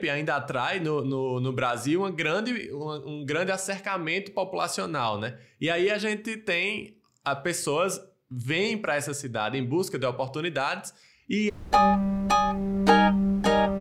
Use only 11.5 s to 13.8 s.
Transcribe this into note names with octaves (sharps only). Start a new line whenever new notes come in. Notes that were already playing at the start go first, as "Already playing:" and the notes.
G3 D5 G#5 D#6
G3 D5 G#5 D#6
D#4 A#4 D#5 G#5
G3 D#4 A#4 D#5 G#5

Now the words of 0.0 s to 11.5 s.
e ainda atrai no, no, no Brasil uma grande, um, um grande acercamento populacional. Né? E aí a gente tem a pessoas vêm para essa cidade em busca de oportunidades e